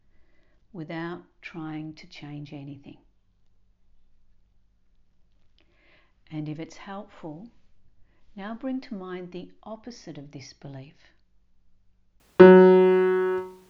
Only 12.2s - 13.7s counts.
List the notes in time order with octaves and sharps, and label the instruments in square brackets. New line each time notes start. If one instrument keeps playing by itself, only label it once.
[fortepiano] F#3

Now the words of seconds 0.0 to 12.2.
without trying to change anything. And if it's helpful, now bring to mind the opposite of this belief.